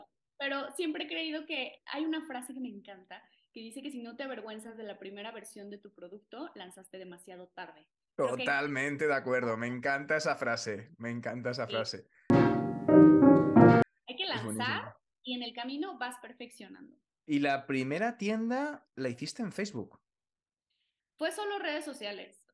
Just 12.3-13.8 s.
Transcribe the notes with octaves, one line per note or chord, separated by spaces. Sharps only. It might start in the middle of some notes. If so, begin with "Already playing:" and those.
Already playing: A#2 C#4
D#4
C#4
A#2 A#3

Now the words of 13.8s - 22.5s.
Hay que lanzar y en el camino vas perfeccionando. Y la primera tienda la hiciste en Facebook. Fue solo redes sociales.